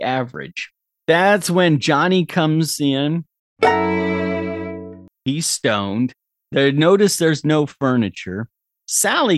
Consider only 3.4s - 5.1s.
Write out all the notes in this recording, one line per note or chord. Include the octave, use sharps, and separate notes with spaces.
F#2 E4 A4 F#5 A#5